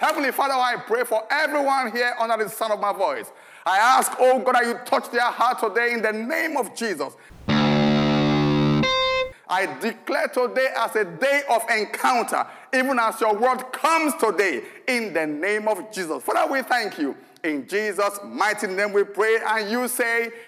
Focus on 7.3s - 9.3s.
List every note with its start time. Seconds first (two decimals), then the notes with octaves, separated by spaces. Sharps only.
7.49 D2
8.83 C5